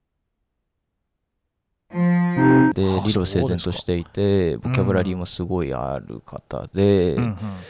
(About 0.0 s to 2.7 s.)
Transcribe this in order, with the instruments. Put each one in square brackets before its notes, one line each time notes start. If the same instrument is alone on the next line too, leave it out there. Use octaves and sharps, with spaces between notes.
[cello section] F3
[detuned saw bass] C3 [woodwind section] C4 D#4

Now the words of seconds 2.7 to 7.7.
で理路整然としていてボキャブラリーもすごいある方で、うんうん、だ